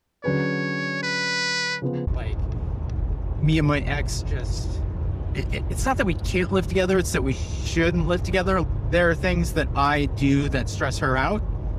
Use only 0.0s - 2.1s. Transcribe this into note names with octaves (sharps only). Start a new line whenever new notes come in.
D3 F#3 C#4 G#4 B4 C#5
B4
C#3 F3 B3 F4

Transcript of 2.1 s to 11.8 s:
Like me and my ex just it, it, it's not that we can't live together, it's that we shouldn't live together. There are things that I do that stress her out.